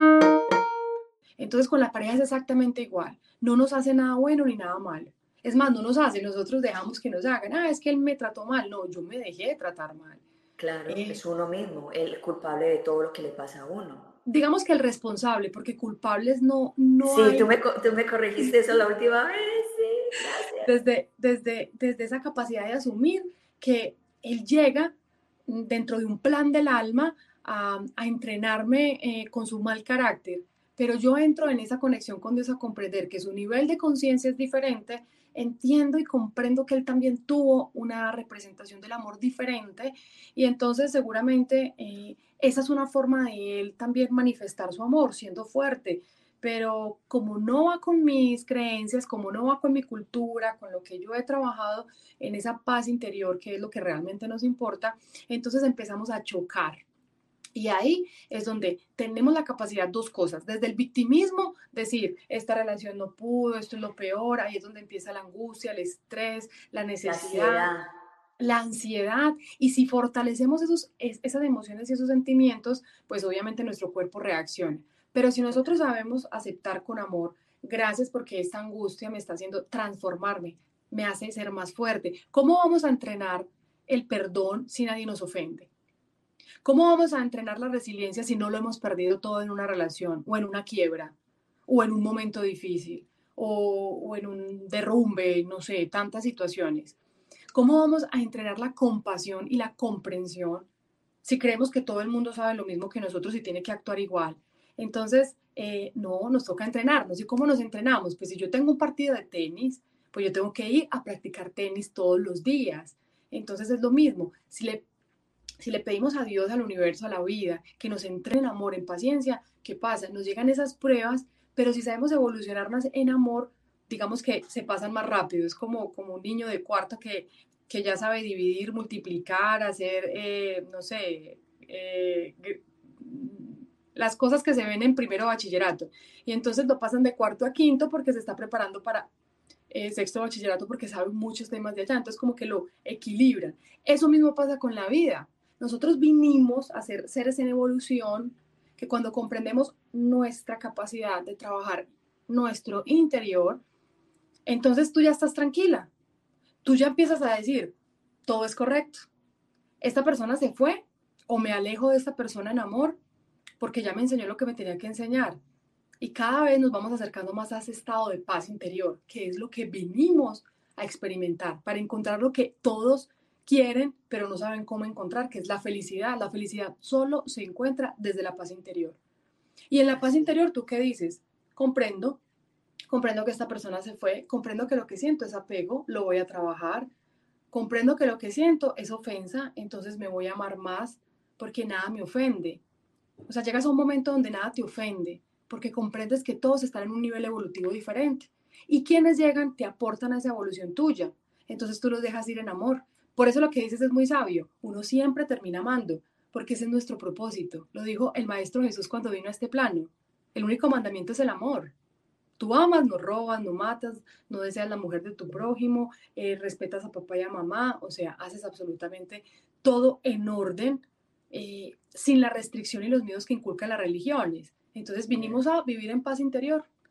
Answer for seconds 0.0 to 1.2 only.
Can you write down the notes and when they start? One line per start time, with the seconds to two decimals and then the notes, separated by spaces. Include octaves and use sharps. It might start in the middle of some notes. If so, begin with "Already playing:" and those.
Already playing: D#4
0.21 A#4
0.51 A#4